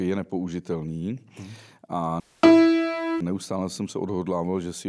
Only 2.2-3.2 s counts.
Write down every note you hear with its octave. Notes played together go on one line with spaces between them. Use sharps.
E4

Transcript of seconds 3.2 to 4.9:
neustále jsem se odhodlával, že si